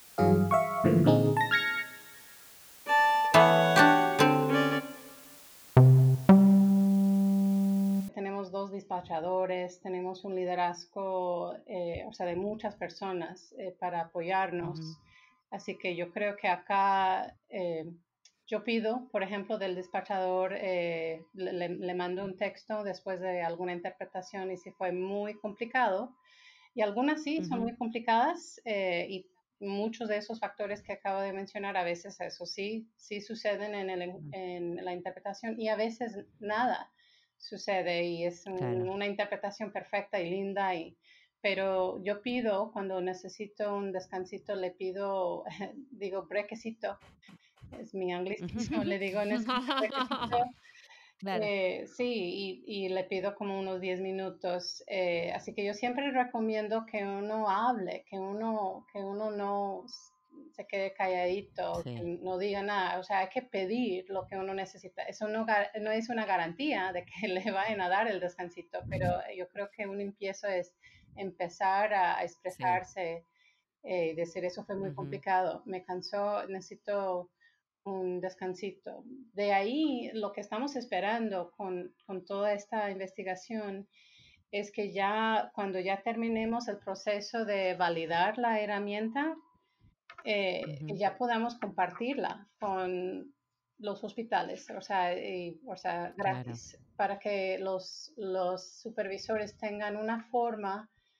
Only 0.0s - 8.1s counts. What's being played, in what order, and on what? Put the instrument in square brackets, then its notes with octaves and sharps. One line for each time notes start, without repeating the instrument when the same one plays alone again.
[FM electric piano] G2 E3 F#3 G#4 F5
E5 F5 C#6
G#2 D3 E3 F3 A3 A#3
A#2 D3 C4 D#4 G#4
A5 A#6
F6 G#6 A#6 C#7
[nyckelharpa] D5 A5
[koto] E3 A3 B3 [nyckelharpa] C#5 F#5
[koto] D4 F#4 G4
D3 C4
[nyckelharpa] C#4 D5
[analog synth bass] C3
G3